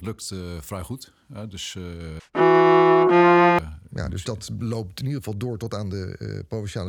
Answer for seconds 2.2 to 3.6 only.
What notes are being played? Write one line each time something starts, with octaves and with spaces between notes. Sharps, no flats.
E3 F#4
F3 F4